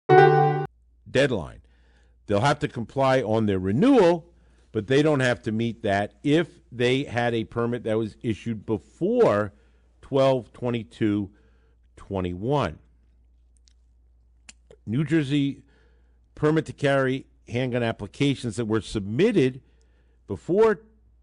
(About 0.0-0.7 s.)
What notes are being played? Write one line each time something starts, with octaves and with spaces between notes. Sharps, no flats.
D3 F#4
G4